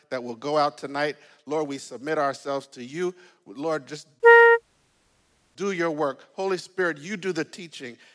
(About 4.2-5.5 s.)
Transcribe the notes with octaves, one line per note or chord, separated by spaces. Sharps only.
A#4